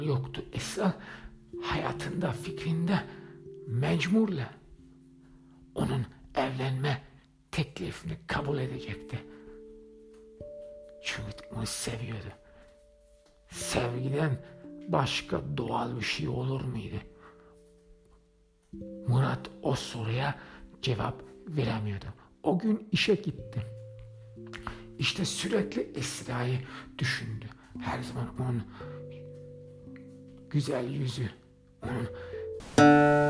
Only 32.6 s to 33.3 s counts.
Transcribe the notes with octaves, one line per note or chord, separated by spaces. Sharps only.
D3